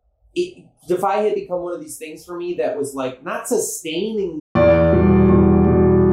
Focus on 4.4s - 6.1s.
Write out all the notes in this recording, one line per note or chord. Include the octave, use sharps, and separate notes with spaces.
E2 D5
B2 G3
E2
B2 G3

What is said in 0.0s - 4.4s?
it, Defy had become one of these things for me that was like not sustaining